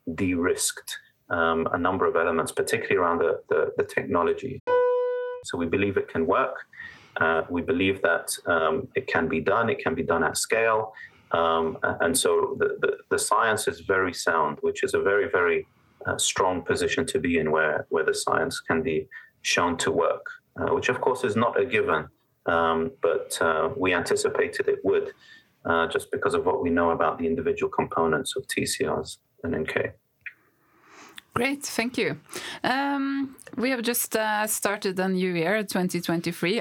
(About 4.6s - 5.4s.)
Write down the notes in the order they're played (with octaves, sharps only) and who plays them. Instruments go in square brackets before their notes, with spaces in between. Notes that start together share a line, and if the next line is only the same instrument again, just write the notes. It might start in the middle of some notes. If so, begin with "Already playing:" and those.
[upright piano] B4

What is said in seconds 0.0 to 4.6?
de risked um, a number of elements, particularly around the, the, the, technology.